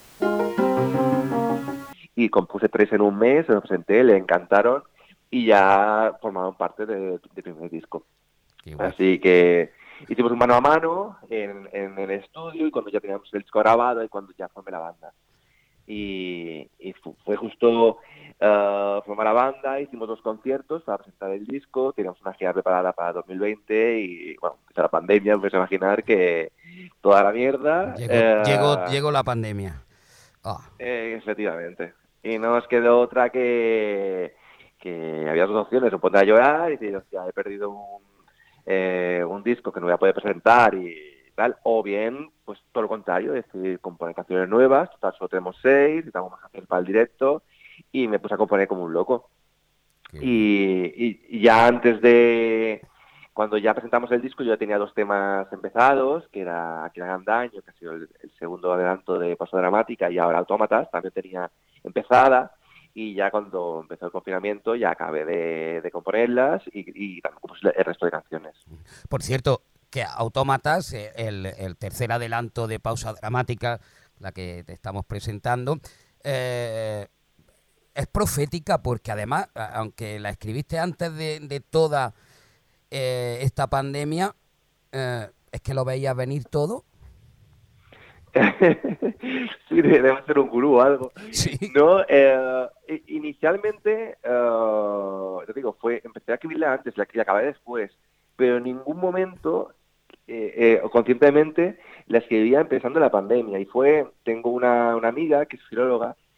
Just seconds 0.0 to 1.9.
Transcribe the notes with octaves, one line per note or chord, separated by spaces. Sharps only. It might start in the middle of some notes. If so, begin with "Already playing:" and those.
G#3 F4
A#4
G3 C4
C3
C#3 C4
C#3
A#3 C#4
C#4
C#4